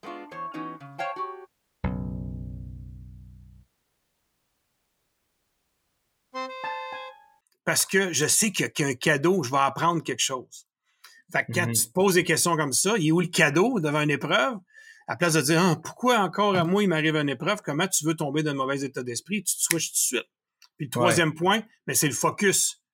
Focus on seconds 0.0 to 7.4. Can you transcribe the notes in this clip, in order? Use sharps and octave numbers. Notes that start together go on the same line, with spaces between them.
G#3 A3 B3 D4 F4
E2 C5 C#5
E3 B3 C#4 D#4 F#4
C#3
C5 C#5 F5 G5 A5
F#4 G4
B1 F#2 C#3
C4 C5 C6
C5
A5
G#5